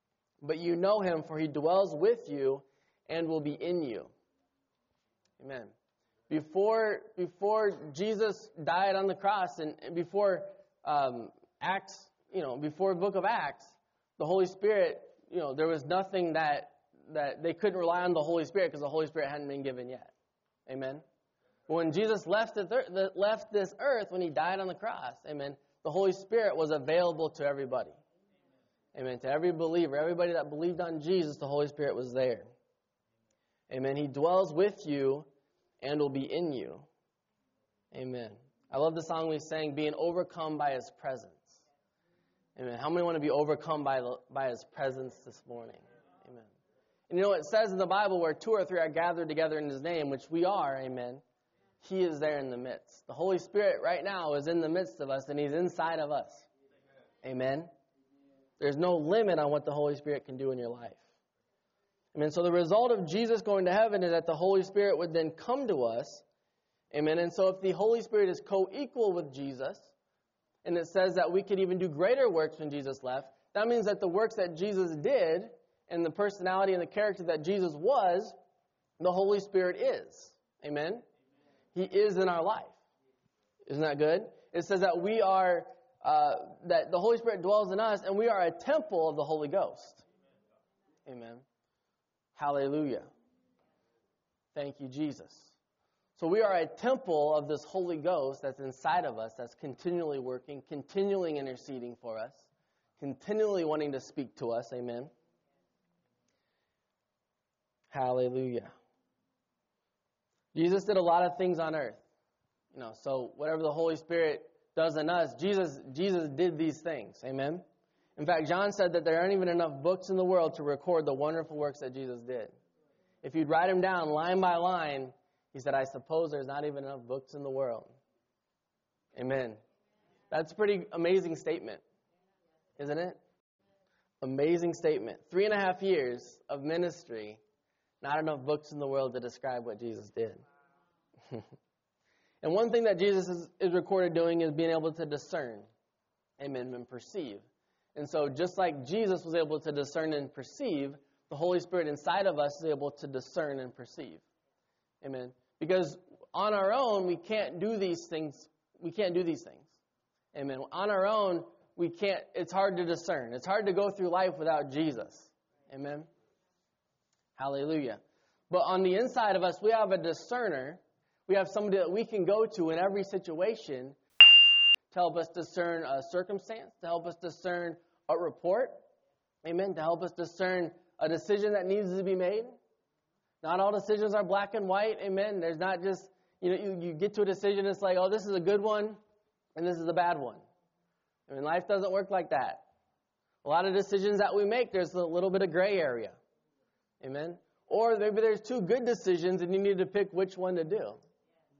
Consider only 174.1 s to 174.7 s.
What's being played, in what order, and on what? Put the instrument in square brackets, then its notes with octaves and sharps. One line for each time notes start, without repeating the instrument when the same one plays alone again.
[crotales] F7